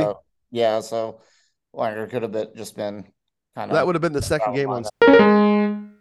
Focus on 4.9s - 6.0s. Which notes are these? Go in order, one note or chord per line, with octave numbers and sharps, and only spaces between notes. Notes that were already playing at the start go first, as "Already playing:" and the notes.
A#4
C#4
A#4
G#3